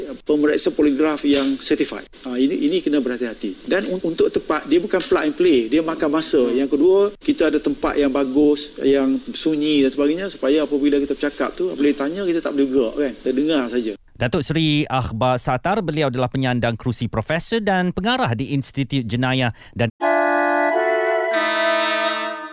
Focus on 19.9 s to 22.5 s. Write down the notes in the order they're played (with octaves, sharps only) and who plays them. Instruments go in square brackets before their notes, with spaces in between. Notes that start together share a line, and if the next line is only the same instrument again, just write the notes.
[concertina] D4 F4 G#5 [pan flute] E5
[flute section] F4 F#4 A4 [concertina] B5
[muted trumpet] A3 [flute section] D#4 E4 D#6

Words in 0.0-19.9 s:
pemeriksa poligraf yang certified. Ha, ini ini kena berhati-hati. Dan un- untuk tepat dia bukan plug and play, dia makan masa. Hmm. Yang kedua, kita ada tempat yang bagus, yang sunyi dan sebagainya supaya apabila kita bercakap tu boleh tanya kita tak boleh gerak kan. Kita dengar saja. Datuk Seri Akhbar Satar, beliau adalah penyandang kerusi profesor dan pengarah di Institut Jenayah dan